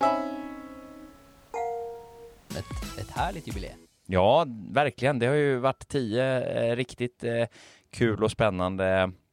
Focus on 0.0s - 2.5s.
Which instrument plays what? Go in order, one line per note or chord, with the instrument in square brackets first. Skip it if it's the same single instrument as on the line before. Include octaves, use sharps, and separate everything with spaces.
[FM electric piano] C4 D#4 [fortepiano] C#4 E5 B5 [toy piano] G#5
[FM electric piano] A#4 [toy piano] F5 F#5 A5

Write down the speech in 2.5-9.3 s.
Ett, ett härligt jubileum. Ja, verkligen. Det har ju varit tio eh, riktigt eh, kul och spännande